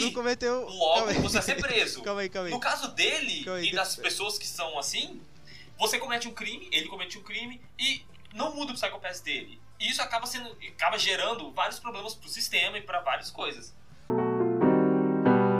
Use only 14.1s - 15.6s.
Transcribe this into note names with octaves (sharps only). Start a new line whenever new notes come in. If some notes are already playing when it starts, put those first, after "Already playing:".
Already playing: B2 F#3 A3
F#4
F4
D#3 G3 C4 D#4 F#4
B2 G3 B3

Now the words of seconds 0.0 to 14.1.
Não cometeu. Logo, Calma você vai ser preso. calma aí, calma aí. No caso dele Calma aí, e das pessoas que são assim, você comete um crime, ele comete um crime e não muda o Psychopath dele. E isso acaba sendo acaba gerando vários problemas pro sistema e para várias coisas.